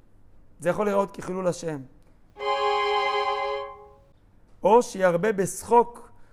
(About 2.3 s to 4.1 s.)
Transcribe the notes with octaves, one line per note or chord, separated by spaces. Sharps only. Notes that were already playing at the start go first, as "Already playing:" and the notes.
G#4 C#5 G5 C6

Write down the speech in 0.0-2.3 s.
זה יכול להיראות כחילול השם.